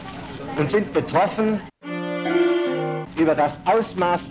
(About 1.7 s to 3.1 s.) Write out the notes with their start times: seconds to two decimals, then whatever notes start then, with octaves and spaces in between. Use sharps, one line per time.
1.84 F3 D4
2.25 E4 F4 F#5
2.67 D#3 C4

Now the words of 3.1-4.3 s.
über das Ausmaß